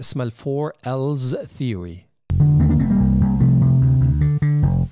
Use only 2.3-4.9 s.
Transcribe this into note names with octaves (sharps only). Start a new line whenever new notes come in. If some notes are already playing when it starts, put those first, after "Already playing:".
Already playing: F1
D3
D#2 A3 C4
A#3 D4
F1 A3 C4
G3 A#3
C2
C2
C3 F3 A3
C3
D2
D2
D3
D3
F1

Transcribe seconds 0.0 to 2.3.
اسمها ال Four L's theory.